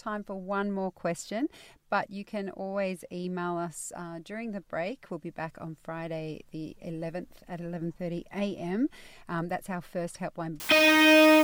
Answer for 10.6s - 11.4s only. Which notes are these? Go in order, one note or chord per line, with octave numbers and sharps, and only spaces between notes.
D#4 D#5